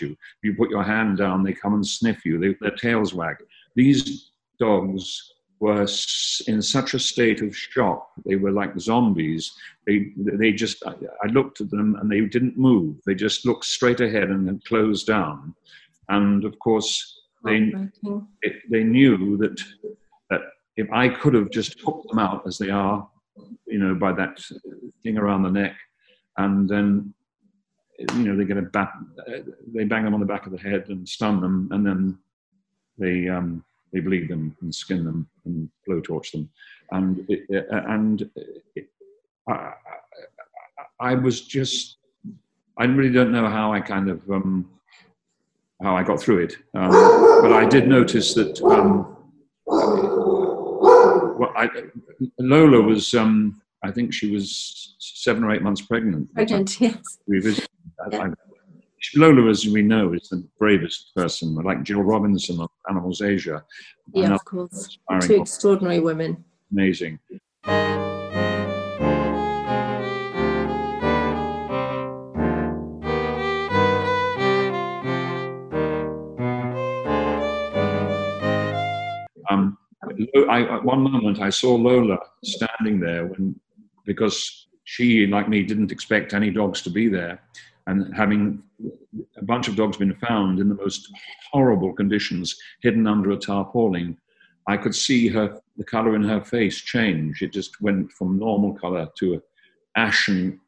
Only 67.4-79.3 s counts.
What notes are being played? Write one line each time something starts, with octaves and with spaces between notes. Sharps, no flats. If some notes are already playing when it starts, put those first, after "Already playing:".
G2 D#3 G#3 D#5
D5
G2 F3 G#3 C4 D#5
D5
D2 D3 F3 G#3 C5
G#4
B2 G#3 C4 G#4
G4
D2 C3 F3 G4
G#4
D#2 D3 G3 B4
G#4
C3 G3 C4
D#2 D3 F3
D#2 D#3 B3 G4
G4
G2 D#3 B3 B4
B4
C3 G3 C4 G4
F4
C3 F3 C4 G4
D#2 D#3 G3
B2 B3
C5
D2 D3 G#3 C5
D5
G2 D#3 G#3 B3 D5
D5
G#2 D#3 G#3 C4 D#5
F5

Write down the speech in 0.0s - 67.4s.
you. You put your hand down, they come and sniff you. They, their tails wag. These dogs were in such a state of shock. They were like zombies. They they just I, I looked at them and they didn't move. They just looked straight ahead and then closed down. And of course they it, they knew that that if I could have just hooked them out as they are, you know, by that thing around the neck and then you know they get a bat, they bang them on the back of the head and stun them, and then they um, they bleed them and skin them and blowtorch them, and it, and it, I, I, was just I really don't know how I kind of um, how I got through it, um, but I did notice that um, well, I, Lola was um, I think she was seven or eight months pregnant. Pregnant, yes. We visited. Lola, as we know, is the bravest person, like Jill Robinson of Animals Asia. Yeah, of course. Two extraordinary women. Amazing.